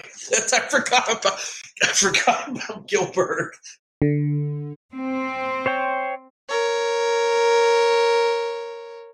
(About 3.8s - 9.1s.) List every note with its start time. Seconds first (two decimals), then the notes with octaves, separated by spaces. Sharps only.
4.02 D3
4.94 C4
5.66 C5 C#5 G5
6.50 A#4 C#5